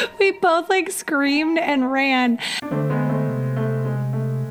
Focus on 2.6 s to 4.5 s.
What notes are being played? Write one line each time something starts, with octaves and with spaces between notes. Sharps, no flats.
D4
D3 A3 C4
G#3 B3
A3 C4
C3
A3
G#3
A3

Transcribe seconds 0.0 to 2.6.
We both like screamed and ran.